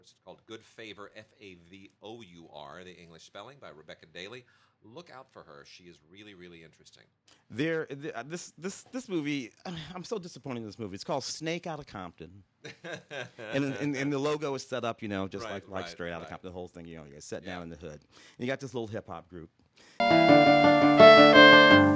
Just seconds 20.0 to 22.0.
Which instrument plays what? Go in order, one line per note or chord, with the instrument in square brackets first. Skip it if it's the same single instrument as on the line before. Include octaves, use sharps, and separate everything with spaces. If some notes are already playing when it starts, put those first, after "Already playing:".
Already playing: [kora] G3 A#3 [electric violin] F5
[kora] E3
D3
D3
D4
D3
[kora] A3 [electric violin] E5
[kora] D3
[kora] D3 [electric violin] C5
[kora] D4
G2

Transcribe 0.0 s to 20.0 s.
It's called Good Favour, F A V O U R, the English spelling by Rebecca Daly. Look out for her; she is really, really interesting. There, uh, this this this movie. I'm so disappointed in this movie. It's called Snake Out of Compton, and, and and the logo is set up, you know, just Right, like like right, straight out of right. Compton. The whole thing, you know, you set Yeah. down in the hood. And you got this little hip hop group,